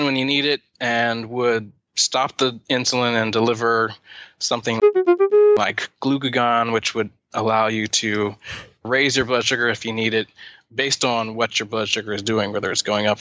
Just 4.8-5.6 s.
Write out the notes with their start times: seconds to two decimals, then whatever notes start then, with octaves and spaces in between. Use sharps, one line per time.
4.83 G#4
4.95 F#4
5.07 F4
5.20 G4
5.32 G#4